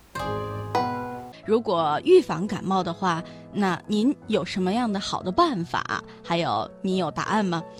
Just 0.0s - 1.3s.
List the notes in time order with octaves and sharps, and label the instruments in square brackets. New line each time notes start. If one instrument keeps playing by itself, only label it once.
[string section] G#1 E2 D5 [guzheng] G#4 C5
[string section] B2 [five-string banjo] B4 [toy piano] F#5 G5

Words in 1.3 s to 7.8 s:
如果预防感冒的话，那您有什么样的好的办法？还有您有答案吗？